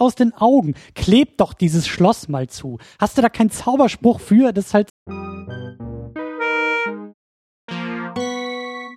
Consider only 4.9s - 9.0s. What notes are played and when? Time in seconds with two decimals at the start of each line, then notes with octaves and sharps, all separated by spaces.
5.07 F2 G3 D#6
5.47 G2 B2 G6
5.80 C#2 A#2
6.16 D#4 B4
6.40 A#4
6.86 G#3 D#4
7.68 F3 A#3
8.16 B3 C#6 B6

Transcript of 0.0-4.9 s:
aus den Augen. Kleb doch dieses Schloss mal zu. Hast du da keinen Zauberspruch für, dass halt